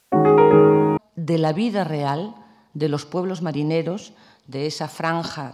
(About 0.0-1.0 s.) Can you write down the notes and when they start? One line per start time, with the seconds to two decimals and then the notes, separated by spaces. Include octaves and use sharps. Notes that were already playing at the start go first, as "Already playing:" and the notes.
0.12 D#3 G#3 C#4 F#4
0.25 G#4
0.38 A#4
0.50 D#3 G#3 C#4 G#4